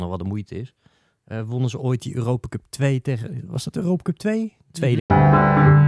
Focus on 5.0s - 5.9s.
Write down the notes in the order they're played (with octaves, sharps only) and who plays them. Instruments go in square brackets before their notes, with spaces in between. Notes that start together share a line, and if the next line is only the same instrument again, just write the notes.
[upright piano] D2 [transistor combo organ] G2 G3
[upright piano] D3
D3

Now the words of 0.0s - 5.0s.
nog wel de moeite is, eh, wonnen ze ooit die Europa Cup 2 tegen, was dat Europa Cup 2? 2 Mhm.